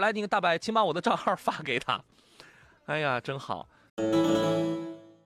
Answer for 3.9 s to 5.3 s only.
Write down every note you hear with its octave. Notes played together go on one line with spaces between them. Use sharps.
A2
E3 E4
A2 D4
E4
E3